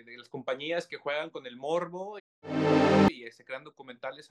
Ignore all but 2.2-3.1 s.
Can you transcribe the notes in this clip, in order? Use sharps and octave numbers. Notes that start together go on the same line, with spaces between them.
G2 D#3 G3 C4 D#4 A4